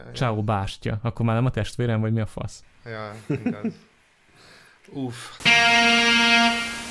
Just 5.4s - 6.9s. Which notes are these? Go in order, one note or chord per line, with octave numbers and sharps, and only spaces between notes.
A#3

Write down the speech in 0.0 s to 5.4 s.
Ciao bástya. Akkor már nem a testvérem, vagy mi a fasz? Ja, igaz. Uff.